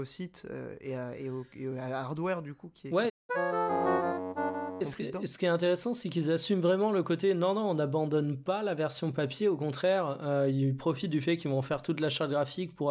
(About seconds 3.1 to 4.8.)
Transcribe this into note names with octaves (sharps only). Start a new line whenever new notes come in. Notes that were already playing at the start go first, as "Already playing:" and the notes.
B4
F3 C#5
A4
F#2 G#4
F#4
F#2 F4
F#2 D4
D4